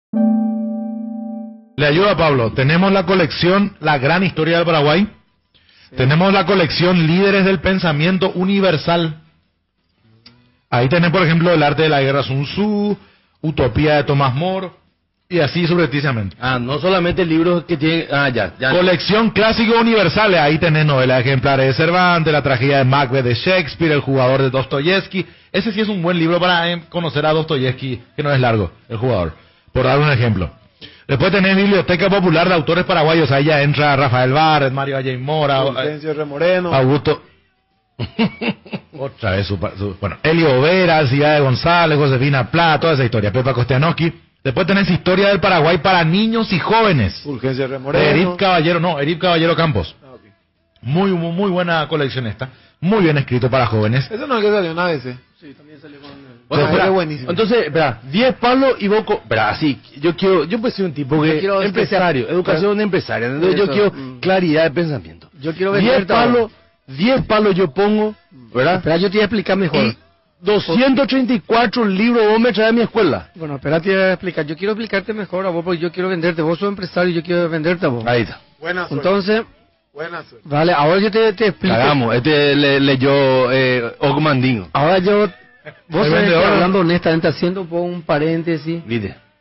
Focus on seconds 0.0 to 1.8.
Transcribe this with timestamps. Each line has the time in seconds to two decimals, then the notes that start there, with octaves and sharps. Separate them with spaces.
0.13 A3 B3 D5 G5